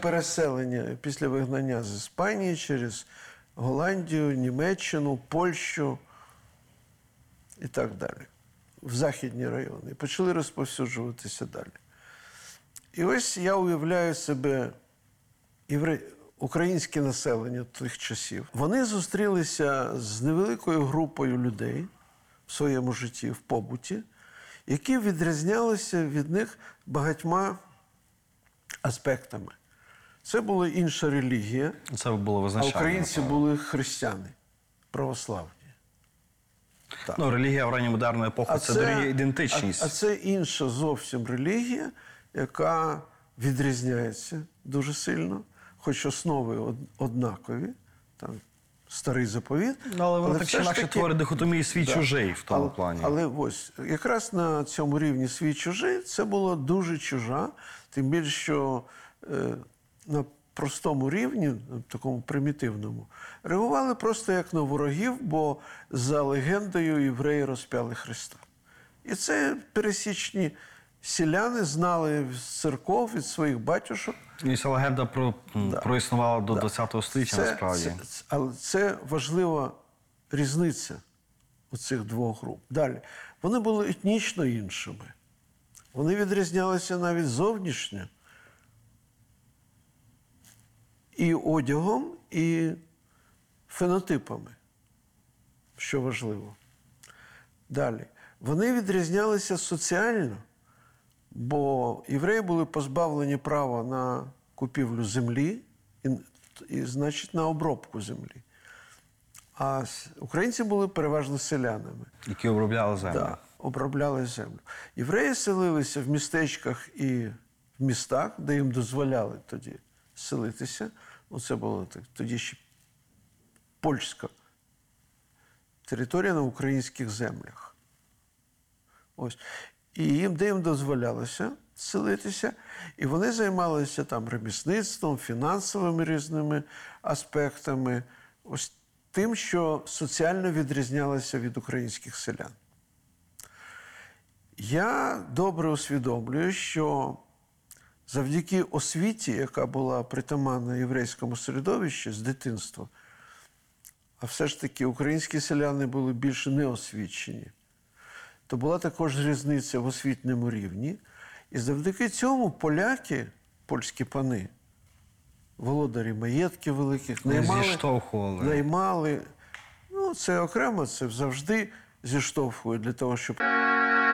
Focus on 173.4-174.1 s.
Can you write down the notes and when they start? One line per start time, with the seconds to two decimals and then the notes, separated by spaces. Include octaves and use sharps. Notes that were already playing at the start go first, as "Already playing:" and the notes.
Already playing: A#3 C#4 F#4